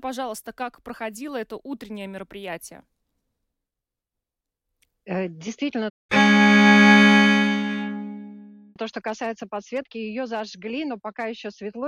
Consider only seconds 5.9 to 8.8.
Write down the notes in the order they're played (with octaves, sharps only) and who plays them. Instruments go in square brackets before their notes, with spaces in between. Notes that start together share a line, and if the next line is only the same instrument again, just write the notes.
[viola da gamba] G#3 C#4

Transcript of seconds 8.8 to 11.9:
то, что касается подсветки, ее зажгли, но пока еще светло,